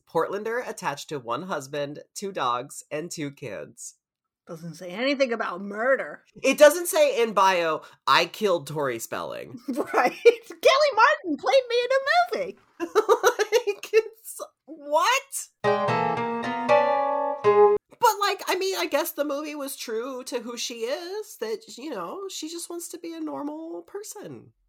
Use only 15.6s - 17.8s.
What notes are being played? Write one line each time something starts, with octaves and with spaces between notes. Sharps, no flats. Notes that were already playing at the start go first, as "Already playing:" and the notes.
G#3 D5 G5
E3 A#3 A4
A#3
B3 F4 A#5
C#4 B4 D5 A5
G#3 G#4